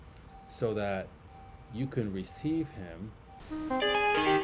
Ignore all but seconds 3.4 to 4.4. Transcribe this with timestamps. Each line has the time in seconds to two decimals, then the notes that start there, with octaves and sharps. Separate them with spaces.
3.51 D#4
3.70 C4
3.82 G#4 D5
3.95 G#5
4.15 D#4 A#4
4.26 G4